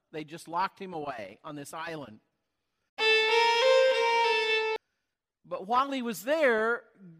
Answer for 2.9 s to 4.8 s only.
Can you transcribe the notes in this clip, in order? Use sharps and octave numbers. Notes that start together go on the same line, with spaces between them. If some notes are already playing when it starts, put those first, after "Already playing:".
A4
A#4
C5
A#4
A4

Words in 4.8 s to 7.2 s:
But while he was there,